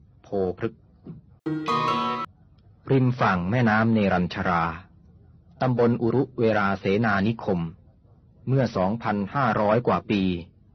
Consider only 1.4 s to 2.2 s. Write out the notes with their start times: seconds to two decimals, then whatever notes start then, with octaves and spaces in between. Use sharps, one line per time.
1.46 D#3
1.68 A#3 F#4 B4 D#5 C6 C#6
1.88 C#5 E6